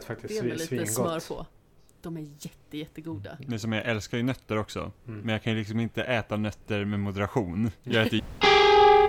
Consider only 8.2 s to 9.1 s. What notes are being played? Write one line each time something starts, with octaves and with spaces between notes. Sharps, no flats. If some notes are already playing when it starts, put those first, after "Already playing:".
G4 G#4